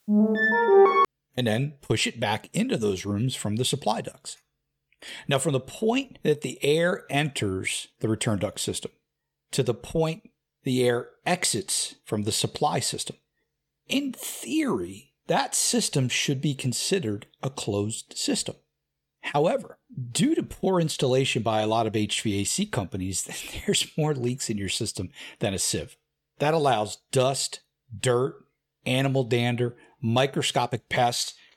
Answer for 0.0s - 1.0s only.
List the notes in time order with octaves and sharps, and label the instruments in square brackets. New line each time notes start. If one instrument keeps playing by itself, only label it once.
[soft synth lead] G#3
A3
A6
A#4
G4
C#6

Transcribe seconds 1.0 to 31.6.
and then push it back into those rooms from the supply ducts. Now, from the point that the air enters the return duct system to the point the air exits from the supply system, in theory, that system should be considered a closed system. However, due to poor installation by a lot of HVAC companies, there's more leaks in your system than a sieve. That allows dust, dirt, animal dander, microscopic pests